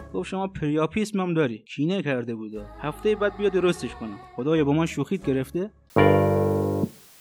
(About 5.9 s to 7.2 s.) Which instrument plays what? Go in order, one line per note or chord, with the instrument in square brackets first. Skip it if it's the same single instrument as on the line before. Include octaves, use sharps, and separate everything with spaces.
[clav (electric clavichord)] G1 G2 A#4 D5 F5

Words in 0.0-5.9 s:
گفت شما پریاپیسم هم داری. کینه کرده بودا هفته بعد بیا درستش کنم. خدایا با من شوخیت گرفته؟